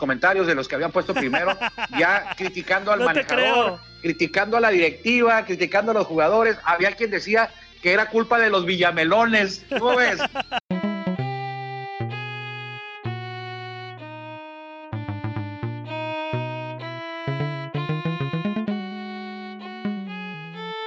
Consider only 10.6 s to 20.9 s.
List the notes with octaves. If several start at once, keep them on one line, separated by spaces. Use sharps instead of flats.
F#3 E4
G#3
G3
F#3
C3 G4
A#2
B2 G#4
A#2 F#4
D#4
A2 D4
G#2
A2
A2
G#2
A#2
D#4
B2
E4
C#3
D3
C#3
D3 F4
D#3
E3
C#3
E3
G#3
A3
G#3 F#4
G3
G#3
F#4
A3
G#3
G3
F#3 G#4
D#3
E3
F3 A4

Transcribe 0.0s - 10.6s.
comentarios de los que habían puesto primero, ya criticando al manejador, criticando a la directiva, criticando a los jugadores. Había quien decía que era culpa de los villamelones. ¿Cómo ves?